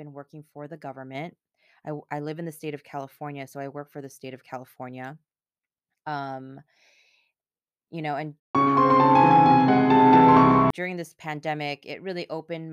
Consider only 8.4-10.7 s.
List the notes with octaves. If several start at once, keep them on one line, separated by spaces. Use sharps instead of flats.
C#3 C#6
C4 C6
C6
C#3 A5
G#5
E3
G#5
C3 G#5
G#3 F#5
C3 A5
E3 A5
C6
C2 C#6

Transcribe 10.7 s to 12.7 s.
during this pandemic, it really opened